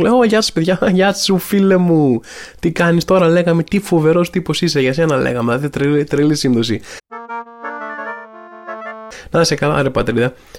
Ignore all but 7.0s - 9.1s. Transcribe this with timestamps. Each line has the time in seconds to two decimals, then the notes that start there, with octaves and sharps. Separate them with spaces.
7.11 A#3 A4
7.29 A#3 A#4
7.45 A#3
7.63 D4 A4 C#5
7.80 A3 E5
7.88 D5
7.97 A3 C#5
8.05 A#4 D5
8.15 A3
8.33 F4
8.51 A3
8.67 A3 C#5 E5
8.81 E5
8.84 A3 D5 F5